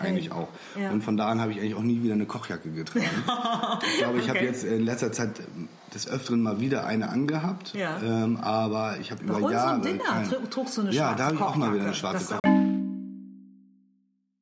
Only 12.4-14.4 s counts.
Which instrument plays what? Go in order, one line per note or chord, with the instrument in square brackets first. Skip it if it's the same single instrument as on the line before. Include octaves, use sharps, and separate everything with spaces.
[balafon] G3 C4 D#4